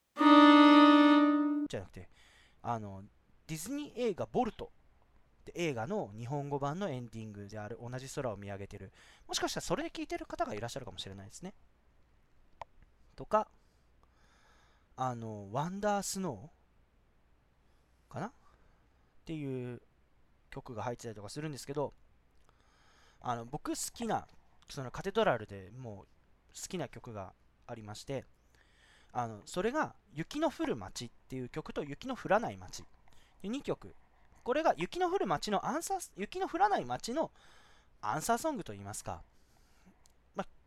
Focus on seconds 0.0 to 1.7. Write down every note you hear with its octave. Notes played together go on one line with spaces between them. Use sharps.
D4 D#4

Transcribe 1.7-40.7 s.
じゃなくて、あの、ディズニー映画ボルトっって映画の日本語版のエンディングである同じ空を見上げてる。もしかしたらそれで聞いてる方がいらっしゃるかもしれないですね。とか、あの、ワンダースノーかな？っていう曲が入ってたりとかするんですけど、あの、僕好きな、そのカテドラルでもう好きな曲がありまして、あの、それが雪の降る街っていう曲と雪の降らない街。2曲。これが雪の降る街のアンサー、雪の降らない街のアンサーソングといいますか、まあ、